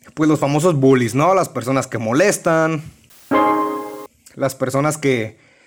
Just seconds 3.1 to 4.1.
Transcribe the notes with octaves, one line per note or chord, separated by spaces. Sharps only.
C#4 D#4 G#4 C5 C6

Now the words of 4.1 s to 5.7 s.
las personas que,